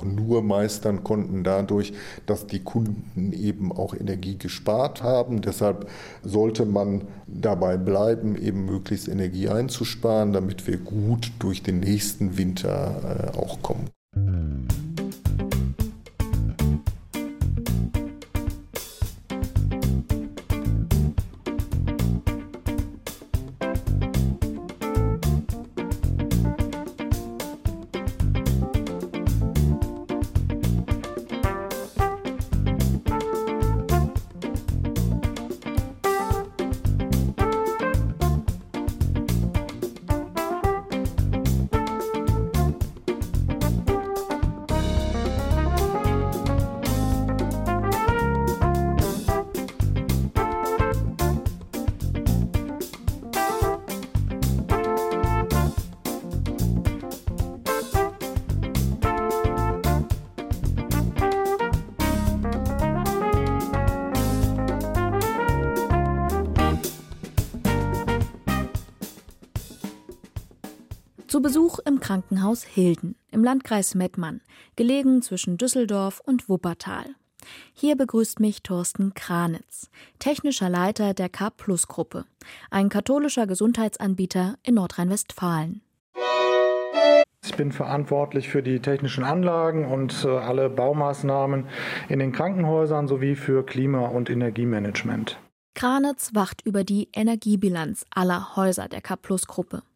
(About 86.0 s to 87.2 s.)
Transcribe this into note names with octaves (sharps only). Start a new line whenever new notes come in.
F#4 B4 D#5
D4 E5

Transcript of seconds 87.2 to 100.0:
Ich bin verantwortlich für die technischen Anlagen und äh, alle Baumaßnahmen in den Krankenhäusern sowie für Klima- und Energiemanagement. Kranitz wacht über die Energiebilanz aller Häuser der K-Plus-Gruppe.